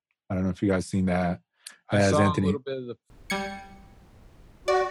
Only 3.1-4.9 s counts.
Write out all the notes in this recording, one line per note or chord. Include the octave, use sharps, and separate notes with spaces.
G3 G#6 C#7
F#4 D5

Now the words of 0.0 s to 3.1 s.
I don't know if you guys seen that. I Has saw Anthony a little bit of the